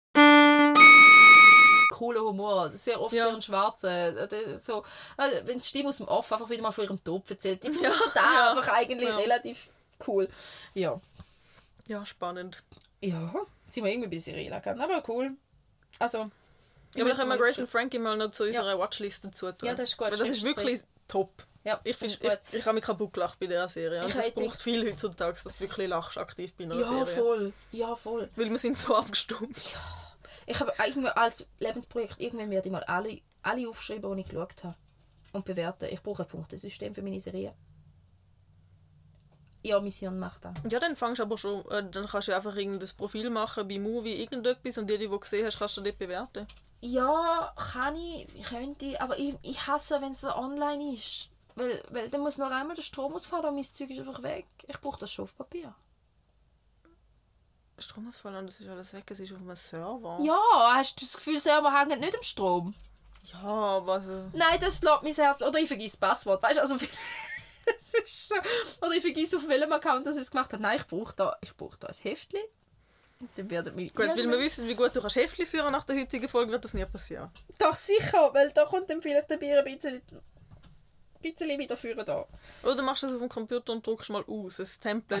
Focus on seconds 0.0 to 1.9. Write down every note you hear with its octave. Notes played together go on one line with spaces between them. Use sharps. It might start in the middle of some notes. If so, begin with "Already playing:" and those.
D4
D#6 C#7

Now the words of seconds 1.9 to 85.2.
coolen Humor. Sehr oft Ja. sehr einen schwarzen. äh, So, äh, wenn die Stimme aus dem Off einfach wieder mal von ihrem Tod erzählt. Die finde Ja. ich schon da Ja. einfach eigentlich Ja. relativ cool. Ja. Ja, spannend. Ja, sind wir irgendwie ein bisschen reden aber cool. Also, Ja, aber mal mal Grace und Frankie mal noch zu unserer Watchlist dazu tun. Ja, das ist gut. Weil das ist wirklich top. Ja, Ich, find, ich, ich habe mich kaputt gelacht bei dieser Serie. Und Ich das braucht viel heutzutage, dass du wirklich lachst aktiv bei einer Ja, Serie. voll. Ja, voll. Weil wir sind so abgestumpft. Ich habe irgendwie als Lebensprojekt, irgendwann werde ich mal alle, alle aufschreiben, die ich geschaut habe. Und bewerten. Ich brauche ein Punktesystem für meine Serie. Ja, Mission macht das. Ja, dann fangst du aber schon, äh, dann kannst du einfach irgendein Profil machen bei Movie, irgendetwas und die, die du gesehen hast, kannst du dort bewerten. Ja, kann ich, könnte, aber ich, ich hasse, wenn es online ist. Weil, weil dann muss noch einmal der Strom ausfallen und mein Zeug ist einfach weg. Ich brauche das schon auf Papier. Stromausfall und das ist alles weg, es ist auf einem Server. Ja, hast du das Gefühl, Server hängen nicht am Strom? Ja, aber so. Nein, das lässt mein Herz. Oder ich vergesse das Passwort. Weißt du, also. so. Oder ich vergesse, auf welchem Account das es gemacht hat. Nein, ich brauche da, ich brauche da ein Heftchen. Dann werden wir. Gut, weil wir wissen, wie gut du kannst Heftchen führen nach der heutigen Folge, wird das nie passieren. Doch sicher, weil da kommt dann vielleicht ein Bier ein bisschen, bisschen wieder führen da. Oder machst du das auf dem Computer und druckst mal aus, ein Template.